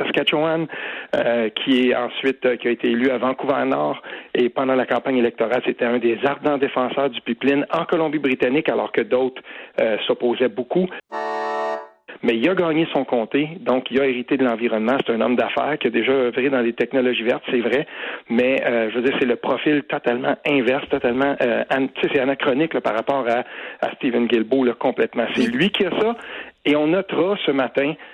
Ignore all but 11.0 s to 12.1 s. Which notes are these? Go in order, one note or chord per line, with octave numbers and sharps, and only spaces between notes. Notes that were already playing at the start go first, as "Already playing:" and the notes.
A3 E4 F#4 A4 D5 A#5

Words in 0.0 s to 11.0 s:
Saskatchewan, qui est ensuite qui a été élu à Vancouver Nord. Et pendant la campagne électorale, c'était un des ardents défenseurs du pipeline en Colombie-Britannique, alors que d'autres s'opposaient beaucoup.